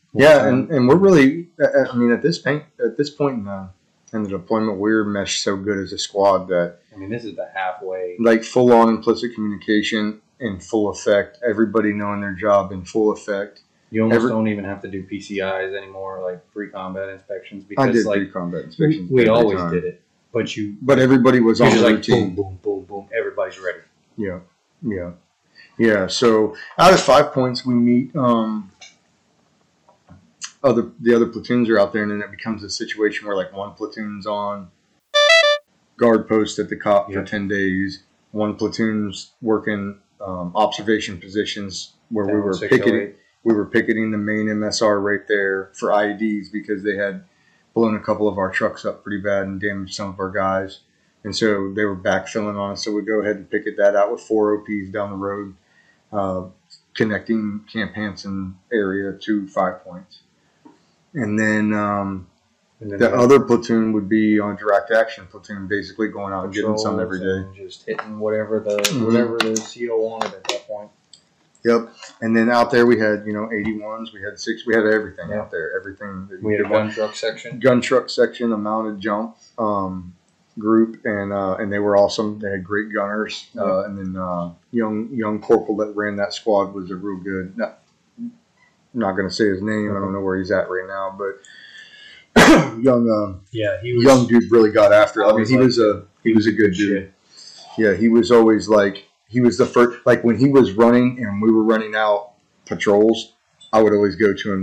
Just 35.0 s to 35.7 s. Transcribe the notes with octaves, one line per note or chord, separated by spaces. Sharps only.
D5
E5
D5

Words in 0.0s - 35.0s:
yeah, and, and we're really. I I mean, at this point, at this point in the in the deployment, we're meshed so good as a squad that I mean, this is the halfway. like full on implicit communication in full effect. Everybody knowing their job in full effect. You almost Every- don't even have to do PCIs anymore, like pre-combat inspections, I because did like pre-combat we, inspections. we every always time. did it. But you, but everybody was on the like routine. boom, boom, boom, boom. Everybody's ready. Yeah, yeah, yeah. So out of five points, we meet um, other the other platoons are out there, and then it becomes a situation where like one platoon's on